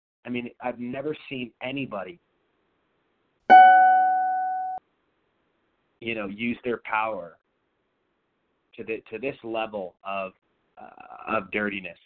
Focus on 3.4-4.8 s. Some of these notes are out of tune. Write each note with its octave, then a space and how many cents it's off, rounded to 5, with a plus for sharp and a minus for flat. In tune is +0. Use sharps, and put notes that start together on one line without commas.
F#5 +15